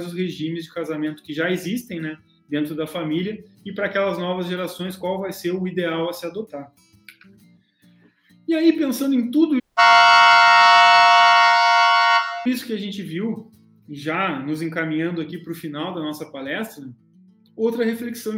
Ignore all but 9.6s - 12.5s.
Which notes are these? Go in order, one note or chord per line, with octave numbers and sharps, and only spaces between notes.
F5 A#5 C#6 E6 F#6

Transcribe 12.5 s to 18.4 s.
isso que a gente viu, já nos encaminhando aqui para o final da nossa palestra, outra reflexão